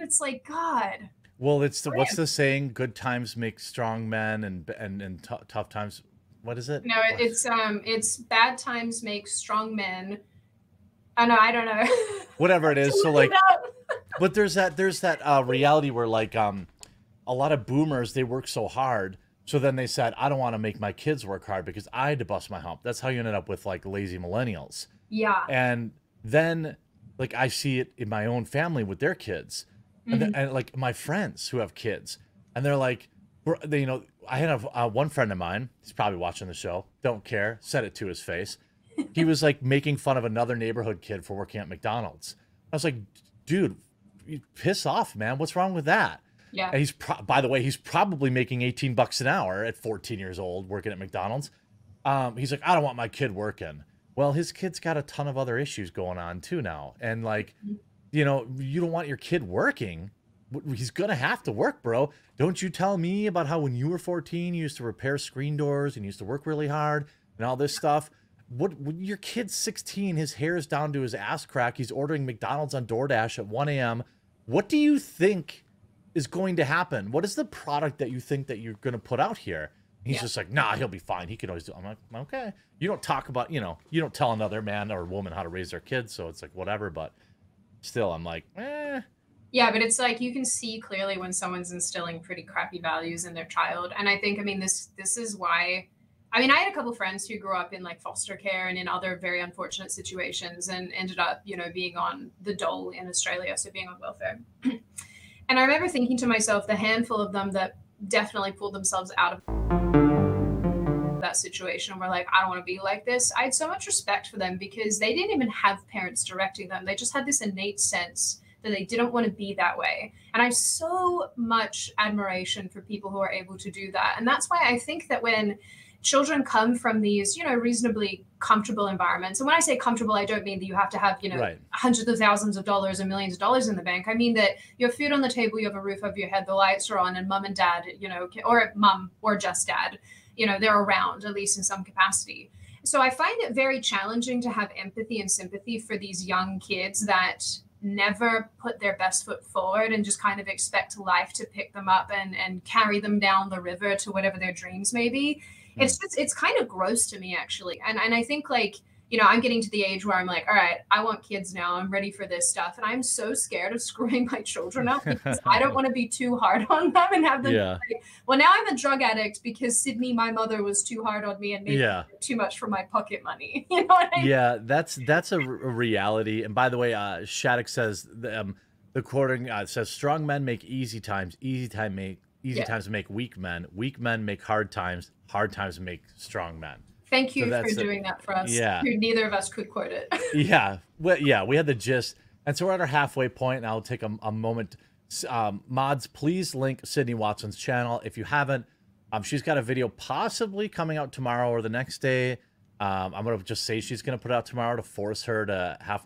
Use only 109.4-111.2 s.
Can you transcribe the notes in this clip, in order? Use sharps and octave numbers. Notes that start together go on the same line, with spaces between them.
A1
F3
D3
G2
A1
F3
D3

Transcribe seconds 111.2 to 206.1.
that situation were like, I don't want to be like this. I had so much respect for them because they didn't even have parents directing them. They just had this innate sense that they didn't want to be that way. And I have so much admiration for people who are able to do that. And that's why I think that when children come from these, you know, reasonably comfortable environments. And when I say comfortable, I don't mean that you have to have, you know, right. hundreds of thousands of dollars and millions of dollars in the bank. I mean that you have food on the table, you have a roof over your head, the lights are on, and mom and dad, you know, or mom or just dad, you know, they're around at least in some capacity. So I find it very challenging to have empathy and sympathy for these young kids that never put their best foot forward and just kind of expect life to pick them up and and carry them down the river to whatever their dreams may be. Hmm. It's just it's kind of gross to me actually. And and i think like you know i'm getting to the age where i'm like all right i want kids now i'm ready for this stuff and i'm so scared of screwing my children up because i don't want to be too hard on them and have them yeah. Like, well now i'm a drug addict because sydney my mother was too hard on me and made yeah. too much for my pocket money you know what I mean? yeah that's that's a, a, reality and by the way uh shattuck says um the quoting uh, says strong men make easy times easy time make easy yeah. times make weak men weak men make hard times hard times make strong men. Thank you so for doing that for us. Yeah. Neither of us could quote it. yeah. Well, yeah, we had the gist. And so we're at our halfway point, and I'll take a, a moment. Um, mods, please link Sydney Watson's channel. If you haven't, Um, she's got a video possibly coming out tomorrow or the next day. Um, I'm gonna just say she's gonna put out tomorrow to force her to have